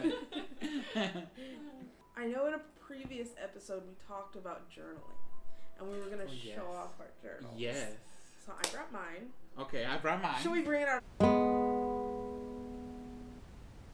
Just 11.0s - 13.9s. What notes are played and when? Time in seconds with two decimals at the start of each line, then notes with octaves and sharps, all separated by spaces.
11.20 G#3 B3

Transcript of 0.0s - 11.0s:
it. I know in a previous episode we talked about journaling, and we were gonna Oh, show off our journals. yes. So I brought mine. Okay, I brought mine. Should we bring it out